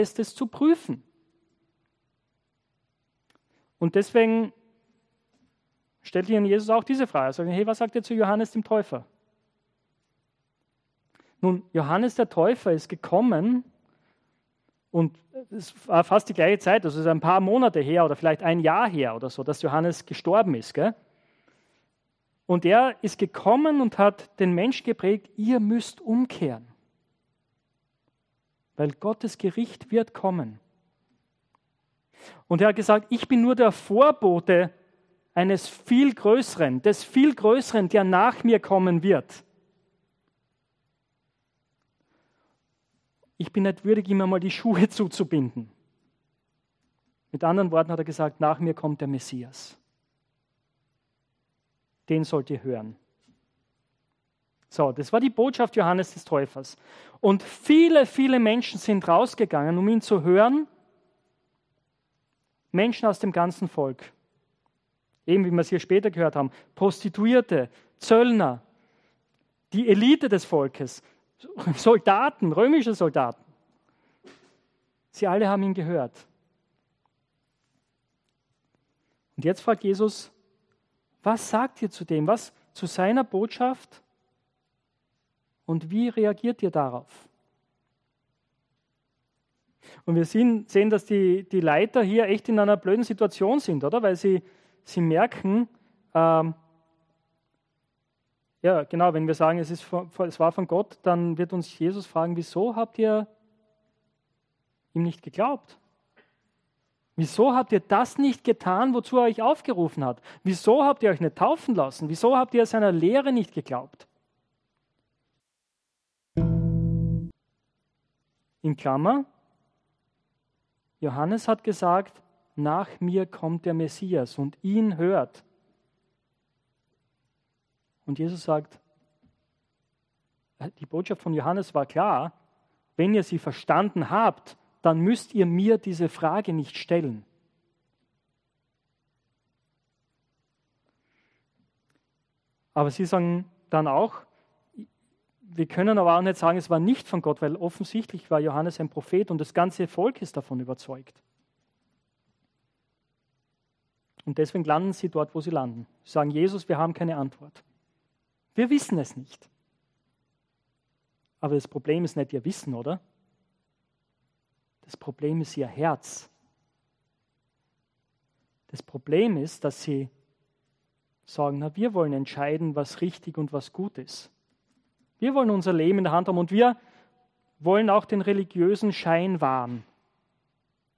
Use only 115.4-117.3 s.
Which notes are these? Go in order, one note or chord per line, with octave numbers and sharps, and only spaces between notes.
A#1 E3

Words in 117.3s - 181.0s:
In Klammer, Johannes hat gesagt, nach mir kommt der Messias und ihn hört. Und Jesus sagt, die Botschaft von Johannes war klar, wenn ihr sie verstanden habt, dann müsst ihr mir diese Frage nicht stellen. Aber sie sagen dann auch, wir können aber auch nicht sagen, es war nicht von Gott, weil offensichtlich war Johannes ein Prophet und das ganze Volk ist davon überzeugt. Und deswegen landen sie dort, wo sie landen. Sie sagen, Jesus, wir haben keine Antwort. Wir wissen es nicht. Aber das Problem ist nicht ihr Wissen, oder? Das Problem ist ihr Herz. Das Problem ist, dass sie sagen, na, wir wollen entscheiden, was richtig und was gut ist. Wir wollen unser Leben in der Hand haben und wir wollen auch den religiösen Schein wahren.